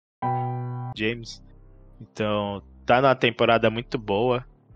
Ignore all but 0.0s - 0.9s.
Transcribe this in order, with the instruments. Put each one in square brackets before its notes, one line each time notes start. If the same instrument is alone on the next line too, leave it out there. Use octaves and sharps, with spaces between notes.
[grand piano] B2 G5 B5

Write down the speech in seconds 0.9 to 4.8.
James. Então, tá numa temporada muito boa.